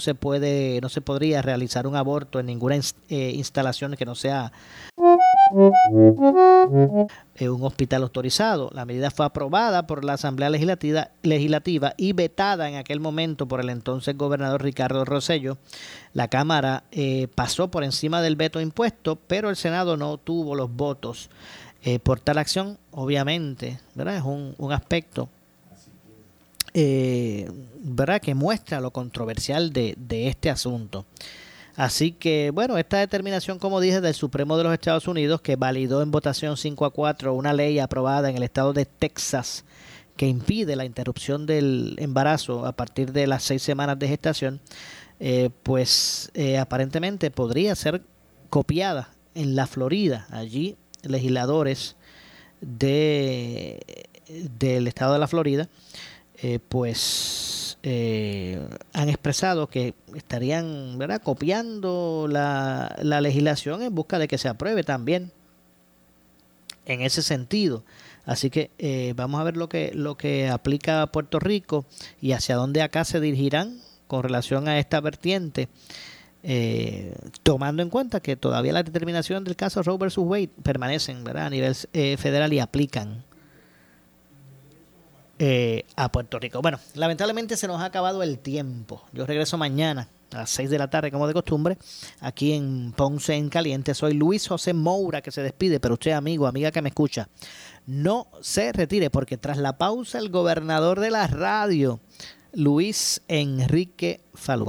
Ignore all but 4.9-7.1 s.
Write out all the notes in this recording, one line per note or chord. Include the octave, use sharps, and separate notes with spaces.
F4
F#5
G5
G3
F#5
A2
C#4
F#4
C#3
G#3